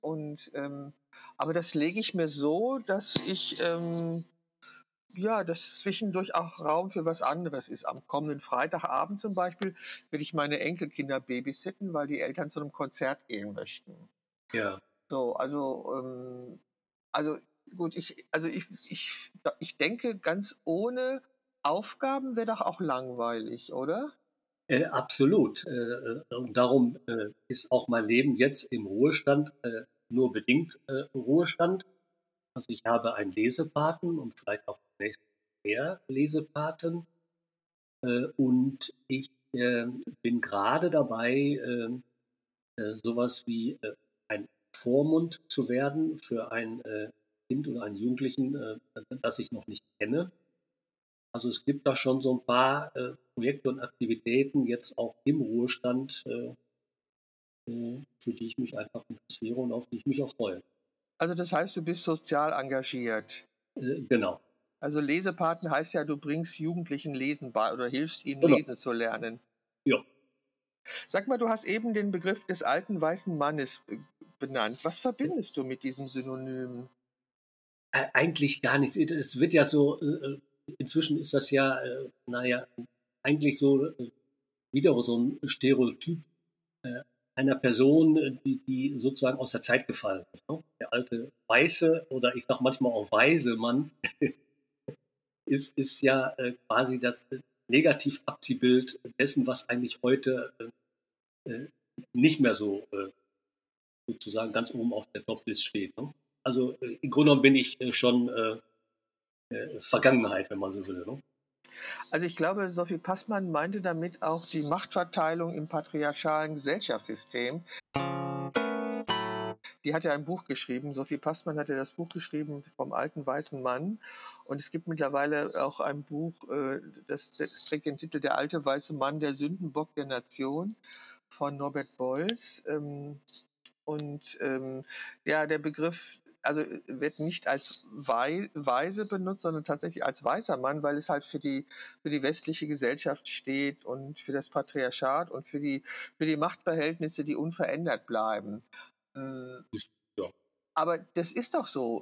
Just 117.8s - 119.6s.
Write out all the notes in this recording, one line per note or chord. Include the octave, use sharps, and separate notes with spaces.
C#3 F3
A3 B3 C#4 A#4 B4
A2 F#3 A3 B5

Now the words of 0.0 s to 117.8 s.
Und ähm, aber das lege ich mir so, dass ich ähm, ja, dass zwischendurch auch Raum für was anderes ist. Am kommenden Freitagabend zum Beispiel werde ich meine Enkelkinder babysitten, weil die Eltern zu einem Konzert gehen möchten. Ja. So, also, ähm, also gut, ich, also ich, ich, ich denke, ganz ohne Aufgaben wäre doch auch langweilig, oder? Äh, absolut. Äh, äh, und darum äh, ist auch mein Leben jetzt im Ruhestand äh, nur bedingt äh, Ruhestand. Also ich habe einen Lesepaten und vielleicht auch mehr Lesepaten. und ich bin gerade dabei, sowas wie ein Vormund zu werden für ein Kind oder einen Jugendlichen, äh, das ich noch nicht kenne. Also es gibt da schon so ein paar äh, Projekte und Aktivitäten jetzt auch im Ruhestand, äh, äh, für die ich mich einfach interessiere und auf die ich mich auch freue. Also das heißt, du bist sozial engagiert. Äh, genau. Also Lesepaten heißt ja, du bringst Jugendlichen Lesen bei oder hilfst ihnen genau. lesen zu lernen. Ja. Sag mal, du hast eben den Begriff des alten weißen Mannes benannt. Was verbindest du mit diesem Synonym? Eigentlich gar nichts. Es wird ja so, äh, äh, inzwischen ist das ja, äh, naja, eigentlich so wieder so ein Stereotyp einer Person, die, die sozusagen aus der Zeit gefallen ist. Ne? Der alte weiße oder ich sag manchmal auch weise Mann ist, ist ja quasi das Negativabziehbild dessen, was eigentlich heute nicht mehr so sozusagen ganz oben auf der Toplist steht. Ne? Also äh, im Grunde genommen bin ich äh, schon äh, äh, Vergangenheit, wenn man so will. Ne? Also ich glaube, Sophie Passmann meinte damit auch die Machtverteilung im patriarchalen Gesellschaftssystem.